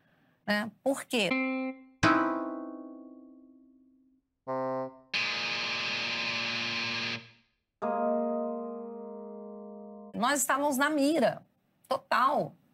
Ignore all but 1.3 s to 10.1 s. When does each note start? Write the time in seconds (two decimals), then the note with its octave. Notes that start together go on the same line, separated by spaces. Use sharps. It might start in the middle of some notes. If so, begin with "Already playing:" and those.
1.31 C4
2.03 C4 C#4 D#4 E4 B4
4.48 C3
5.14 A#2 G#3
7.82 G#3 A#3 D#5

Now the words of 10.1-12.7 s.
Nós estávamos na mira total